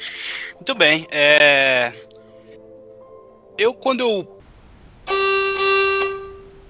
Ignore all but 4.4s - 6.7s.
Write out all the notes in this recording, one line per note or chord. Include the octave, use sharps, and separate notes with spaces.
G4
G4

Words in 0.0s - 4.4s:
Muito bem. É... Eu, quando eu